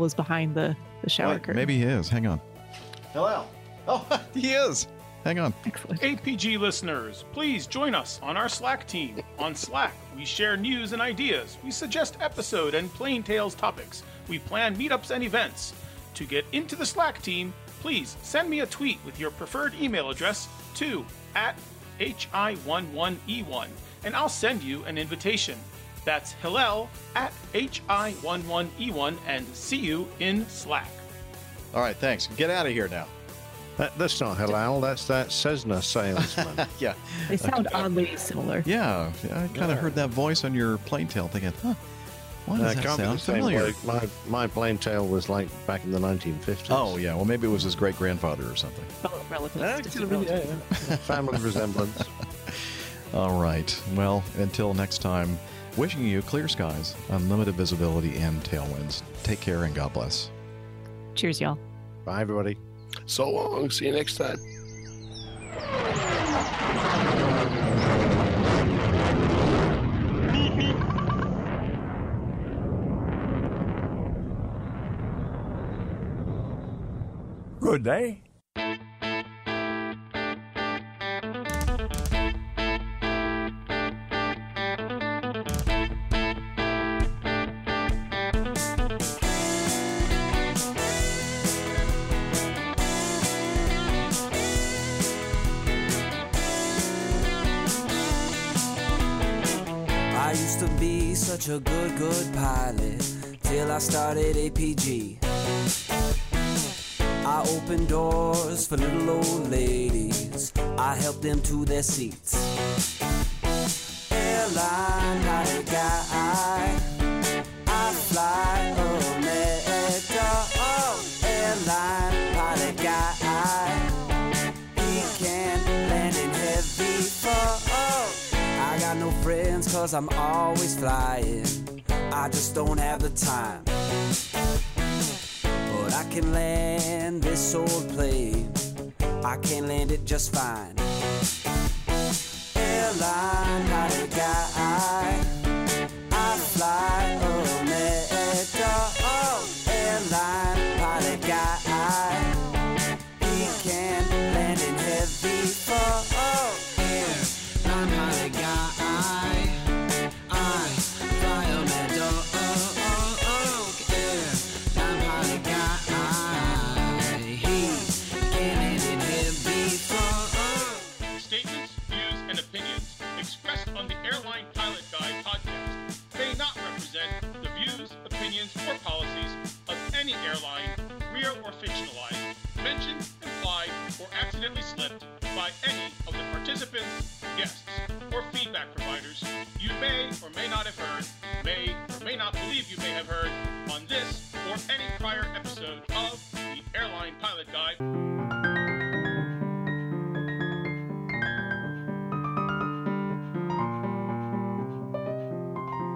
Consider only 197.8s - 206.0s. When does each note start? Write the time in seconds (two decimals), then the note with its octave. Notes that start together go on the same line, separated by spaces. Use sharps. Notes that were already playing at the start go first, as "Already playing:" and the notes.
Already playing: C3
197.94 F3
198.18 A#2
198.31 F6
198.43 F3 G6
198.56 A#6
198.68 C3 C7
198.80 A#6
198.93 D#3 G3 A#6
199.05 G#6
199.17 D3
199.41 G3
199.67 D3 A#6
199.91 F3
200.15 D3 G#6
200.28 A#6
200.39 F3 G#6
200.52 G#6
200.65 D3 C7
200.89 G3
201.09 C7
201.13 A#2 A#6
201.22 G6
201.26 G#6
201.38 G3 G6
201.51 G6
201.63 D3
201.88 G3
202.12 D3 D#6
202.24 D6
202.37 G3 D#6
202.49 F6
202.61 D3 D#6
202.86 G3
203.10 D3
203.34 F3
203.50 A#5
203.59 A#2 C6
203.83 G3
204.09 A#2
204.33 G3
204.58 C3
204.81 G3
204.94 D5
205.06 C3 D#5
205.31 F3
205.56 C3 C6
205.68 C6
205.72 A#5
205.79 F3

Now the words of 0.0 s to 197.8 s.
was behind the, the shower Wait, curtain. Maybe he is. Hang on. Hello. Oh, he is. Hang on. APG listeners, please join us on our Slack team. On Slack, we share news and ideas. We suggest episode and plane tales topics. We plan meetups and events. To get into the Slack team, please send me a tweet with your preferred email address to at hi11e1 and I'll send you an invitation. That's Hillel at hi11e1 and see you in Slack. All right, thanks. Get out of here now. That, that's not Hillel. That's that Cessna salesman. yeah. They sound oddly similar. Yeah, yeah, I kind of heard that voice on your plane tale, thinking, huh, why does Uh, that can't be the sound familiar? My my plane tale was like back in the 1950s. Oh yeah, well maybe it was his great grandfather or something. Rel- Relatives. Yeah, distant could have been, relatives. yeah, yeah. Family resemblance. All right. Well, until next time, wishing you clear skies, unlimited visibility, and tailwinds. Take care and God bless. Cheers, y'all. Bye, everybody. So long. See you next time. Good day. I used to be such a good, good pilot till I started APG. I opened doors for little old ladies. I helped them to their seats. Airline pilot guy. I fly America. Oh, airline pilot guy. He can't land in heavy fog. Oh, I got no friends cause I'm always flying. I just don't have the time. But I can land this old plane. I can land it just fine. Airline pilot guy. I fly America. Oh, airline pilot guy. Airline, real or fictionalized, mentioned, implied, or accidentally slipped by any of the participants, guests, or feedback providers you may or may not have heard may or may not believe you may have heard on this or any prior episode of the Airline Pilot Guy